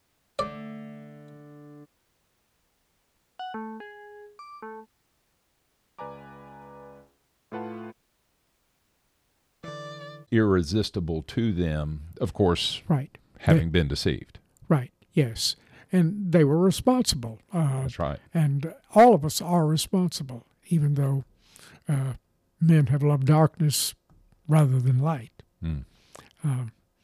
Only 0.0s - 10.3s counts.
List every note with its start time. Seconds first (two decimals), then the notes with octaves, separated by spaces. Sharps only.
0.39 D3 A3 D5
3.39 F#5
3.54 A3
3.80 G#4
4.39 D6
4.62 A3
5.99 C#2 B4 D5 G#5 A#5 D6
7.52 A2 A3 F4 B4 F#5 A5
9.64 D3 E3 D5